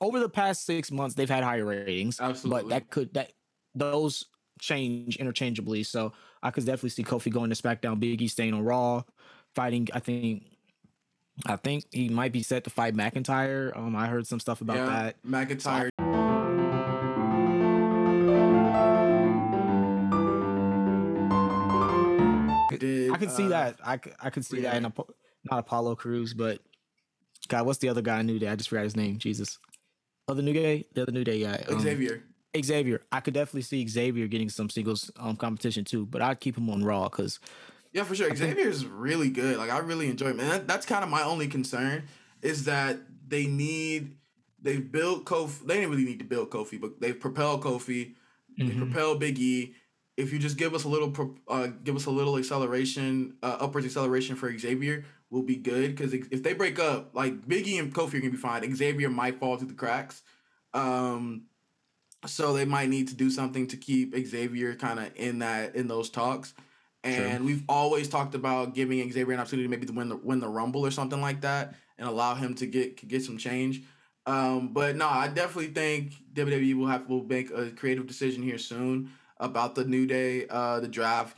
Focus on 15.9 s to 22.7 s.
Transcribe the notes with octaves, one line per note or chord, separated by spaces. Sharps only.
E2
A3
C3
F3
C3
C3
C3
C3
A2
F3
F3
A3
A3
F3
F3
F3
D5
A3 E5
A2
F5
A3
F3 E5
F3
A2
A2
A2
G3
G2
G2
G2
E3 D6
G3
G2
G2
G2
G3
E3
G2
G2 C6
G2
C6
G2
C6
G3
D6
F3 C6
F3
D2 A#5
D2
A5